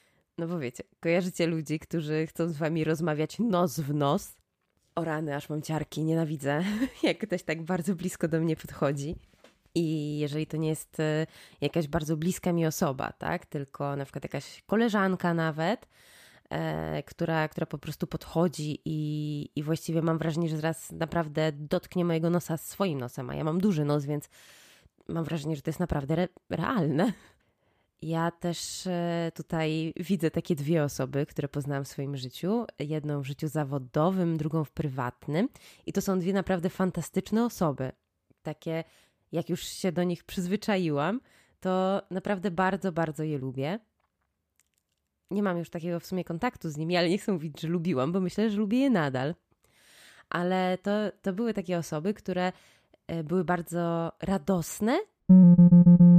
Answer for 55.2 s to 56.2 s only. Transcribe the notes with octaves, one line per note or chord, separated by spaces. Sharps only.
F#3
F3
F3
F3
F3
F3